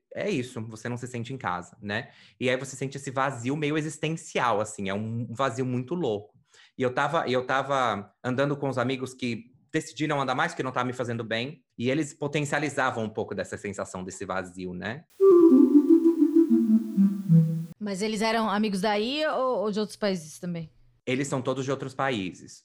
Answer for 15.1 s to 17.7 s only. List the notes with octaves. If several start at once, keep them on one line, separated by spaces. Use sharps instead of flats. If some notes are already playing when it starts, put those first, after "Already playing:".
G4
F4
E4
C4
D4
D4
E4
E4
D4
E4
A#3
A3
G3
E3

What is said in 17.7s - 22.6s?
Mas eles eram amigos daí ou, ou de outros países também? Eles são todos de outros países.